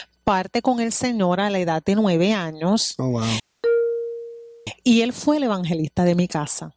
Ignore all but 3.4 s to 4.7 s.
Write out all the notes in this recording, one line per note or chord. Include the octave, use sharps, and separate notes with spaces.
A#4